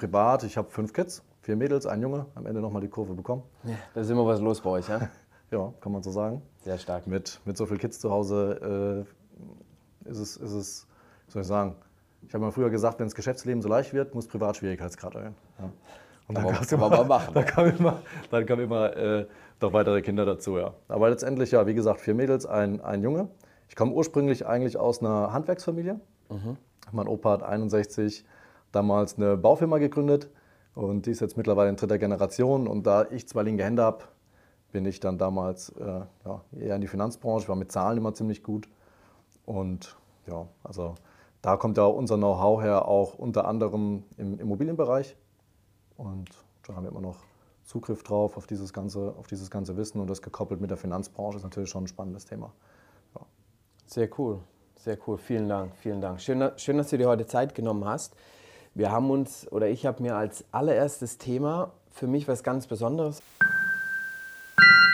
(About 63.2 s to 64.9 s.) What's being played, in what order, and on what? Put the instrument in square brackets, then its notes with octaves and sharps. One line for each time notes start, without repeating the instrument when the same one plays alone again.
[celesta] G6
[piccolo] F6 [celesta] G6 B6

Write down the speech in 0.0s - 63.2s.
Privat, ich habe fünf Kids, vier Mädels, ein Junge, am Ende nochmal die Kurve bekommen. Ja, da ist immer was los bei euch, ja? ja, kann man so sagen. Sehr stark. Mit, mit so vielen Kids zu Hause äh, ist, es, ist es, soll ich sagen, ich habe mal früher gesagt, wenn das Geschäftsleben so leicht wird, muss Privatschwierigkeitsgrad erhöhen. Ja. Und dann, immer, machen, dann kam immer, dann kam immer äh, noch weitere Kinder dazu, ja. Aber letztendlich, ja, wie gesagt, vier Mädels, ein, ein Junge. Ich komme ursprünglich eigentlich aus einer Handwerksfamilie. Mhm. Mein Opa hat 61 damals eine Baufirma gegründet und die ist jetzt mittlerweile in dritter Generation. Und da ich zwei linke Hände habe, bin ich dann damals äh, ja, eher in die Finanzbranche, war mit Zahlen immer ziemlich gut. Und ja, also da kommt ja unser Know-how her, auch unter anderem im Immobilienbereich. Und da haben wir immer noch Zugriff drauf auf dieses ganze, auf dieses ganze Wissen und das gekoppelt mit der Finanzbranche ist natürlich schon ein spannendes Thema. Sehr cool, sehr cool. Vielen Dank, vielen Dank. Schön, schön, dass du dir heute Zeit genommen hast. Wir haben uns, oder ich habe mir als allererstes Thema für mich was ganz Besonderes